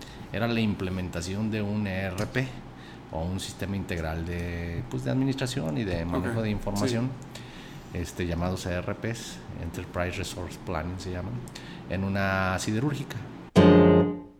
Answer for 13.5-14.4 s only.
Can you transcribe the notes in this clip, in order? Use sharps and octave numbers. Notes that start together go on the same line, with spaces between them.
F#2 D3 F3 G#3